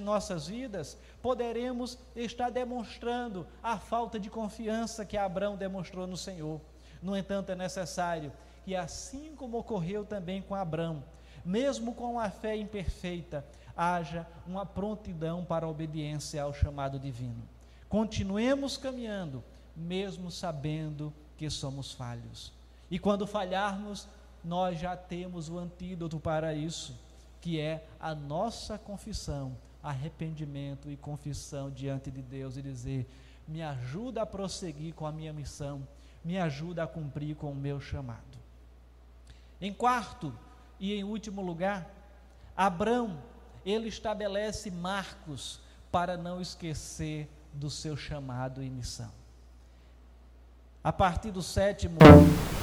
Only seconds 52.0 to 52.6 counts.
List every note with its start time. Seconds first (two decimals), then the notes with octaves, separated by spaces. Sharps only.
52.01 D#3
52.05 D3
52.09 F2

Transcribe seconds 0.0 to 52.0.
nossas vidas, poderemos estar demonstrando a falta de confiança que Abraão demonstrou no Senhor. No entanto, é necessário que, assim como ocorreu também com Abraão, mesmo com a fé imperfeita, haja uma prontidão para a obediência ao chamado divino. Continuemos caminhando mesmo sabendo que somos falhos. E quando falharmos, nós já temos o antídoto para isso, que é a nossa confissão, arrependimento e confissão diante de Deus e dizer: me ajuda a prosseguir com a minha missão, me ajuda a cumprir com o meu chamado. Em quarto e em último lugar, Abraão, ele estabelece marcos para não esquecer do seu chamado e missão. A partir do sétimo,